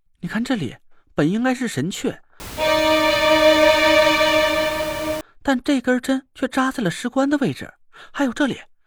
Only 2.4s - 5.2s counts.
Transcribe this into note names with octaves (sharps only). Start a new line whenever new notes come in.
D#4 D5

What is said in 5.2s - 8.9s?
但这根针却扎在了石棺的位置，还有这里。